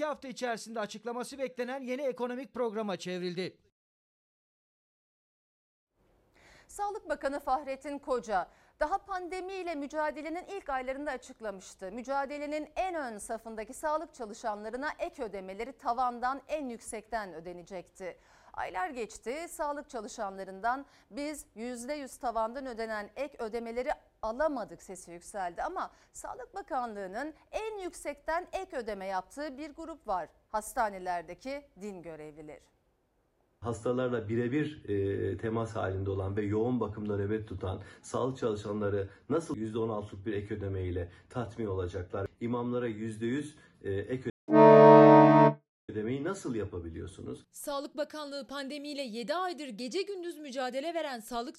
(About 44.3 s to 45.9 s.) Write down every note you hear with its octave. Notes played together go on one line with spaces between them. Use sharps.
D3 A3 D#4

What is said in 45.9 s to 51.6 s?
ödemeyi nasıl yapabiliyorsunuz? Sağlık Bakanlığı pandemiyle 7 aydır gece gündüz mücadele veren sağlık